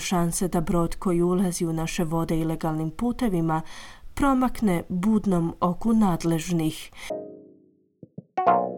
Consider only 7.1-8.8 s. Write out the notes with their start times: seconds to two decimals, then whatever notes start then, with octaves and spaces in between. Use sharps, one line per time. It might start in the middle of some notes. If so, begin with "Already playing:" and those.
Already playing: G#1 F#2 C#3 G#3 D#4
8.37 F#4
8.47 B1 A#2 F#3 F4